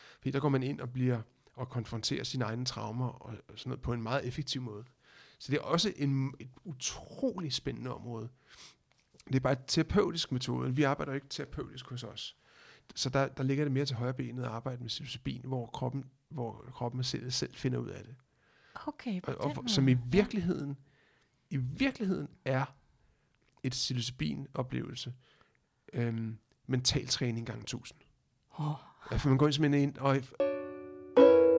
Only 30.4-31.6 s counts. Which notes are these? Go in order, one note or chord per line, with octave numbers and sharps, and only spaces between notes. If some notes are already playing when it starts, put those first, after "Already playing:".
Already playing: D4 F#4 C#5
C#4 E4 A#4 B4 C#5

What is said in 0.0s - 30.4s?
Fordi der går man ind og bliver og konfronterer sine egne traumer og sådan noget på en meget effektiv måde. Så det er også en, et utrolig spændende område. Det er bare et terapeutisk metode. Vi arbejder ikke terapeutisk hos os. Så der, der ligger det mere til højre benet at arbejde med psilocybin, hvor kroppen, hvor kroppen selv, selv finder ud af det. Okay, Og, og, som i virkeligheden, i virkeligheden er et psilocybin-oplevelse øhm, mental træning gange 1000. Ja. Åh, Ja, for man går ind simpelthen ind og,